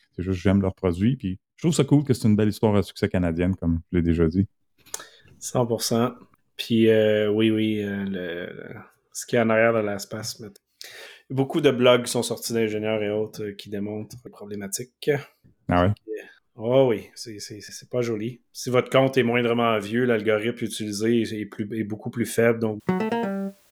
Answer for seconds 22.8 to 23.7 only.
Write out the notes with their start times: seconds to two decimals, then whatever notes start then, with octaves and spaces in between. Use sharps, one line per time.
22.89 F#3
23.00 A3
23.12 A#3
23.23 G3